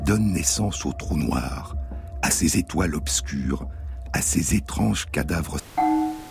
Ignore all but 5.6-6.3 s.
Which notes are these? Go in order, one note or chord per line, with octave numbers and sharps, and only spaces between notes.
D#4 F#5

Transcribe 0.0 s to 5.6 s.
donnent naissance aux trous noirs, à ces étoiles obscures, à ces étranges cadavres